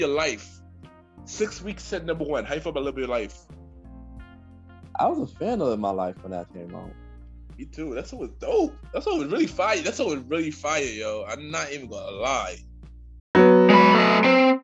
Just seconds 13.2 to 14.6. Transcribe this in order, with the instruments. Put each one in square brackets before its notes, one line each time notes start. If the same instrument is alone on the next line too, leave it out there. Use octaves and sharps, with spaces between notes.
[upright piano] F#3 B3
[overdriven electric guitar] G#3 B5
A3 D#5
C4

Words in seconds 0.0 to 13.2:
Your Life." Six weeks at number one. How you feel about "Live Your Life"? I was a fan of in my life when that came out. Me too. That song was dope. That song was really fire. That song was really fire, yo. I'm not even gonna lie.